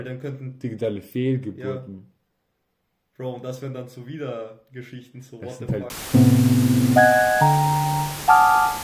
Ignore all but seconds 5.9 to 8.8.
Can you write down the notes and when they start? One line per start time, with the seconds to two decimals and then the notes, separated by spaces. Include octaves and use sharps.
6.14 A2 C3 B3 C4
6.96 D#5 F#5 G#5 F#6 G#6
7.41 D3 G5 A#5
8.28 F#5 G#5 A5 D6 D#6 F6